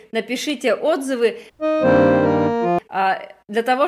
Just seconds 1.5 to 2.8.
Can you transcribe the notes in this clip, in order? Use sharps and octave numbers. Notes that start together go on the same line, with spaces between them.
D#4 D#5
G2 D#3 G3 A#3 C4 C5
A#3 A#4
F3 F4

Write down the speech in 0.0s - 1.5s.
напишите отзывы